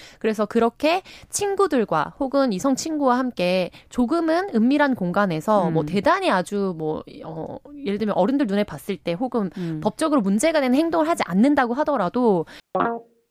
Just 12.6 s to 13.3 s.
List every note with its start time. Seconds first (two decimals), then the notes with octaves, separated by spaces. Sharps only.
12.75 F#3
12.80 F2
12.85 A#3